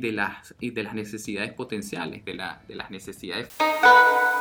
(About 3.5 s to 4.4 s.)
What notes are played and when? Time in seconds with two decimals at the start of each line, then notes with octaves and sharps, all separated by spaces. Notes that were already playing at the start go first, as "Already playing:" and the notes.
3.60 D#4
3.83 B4 F#5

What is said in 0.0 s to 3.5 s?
de las, necesidades potenciales, de, las necesidades